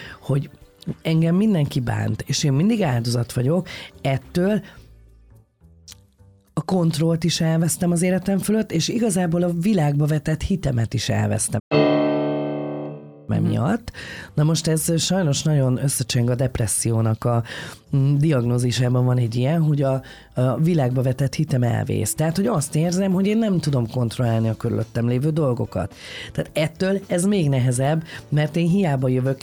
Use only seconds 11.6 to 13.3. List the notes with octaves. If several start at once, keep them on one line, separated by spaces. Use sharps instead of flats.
D2 A2 D#5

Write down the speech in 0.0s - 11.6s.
hogy engem mindenki bánt, és én mindig áldozat vagyok, ettől kontrollt is elvesztem az életem fölött, és igazából a világba vetett hitemet is elvesztem